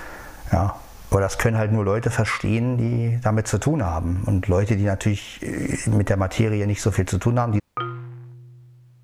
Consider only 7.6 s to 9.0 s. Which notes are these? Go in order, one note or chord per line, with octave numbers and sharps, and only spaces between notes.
B2 F4